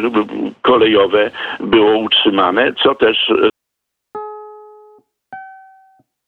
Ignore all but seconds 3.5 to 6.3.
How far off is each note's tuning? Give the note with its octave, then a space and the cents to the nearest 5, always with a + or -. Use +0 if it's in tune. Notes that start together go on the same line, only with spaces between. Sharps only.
G#4 +30
G5 -40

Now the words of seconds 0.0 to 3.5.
kolejowe było utrzymane, co też e,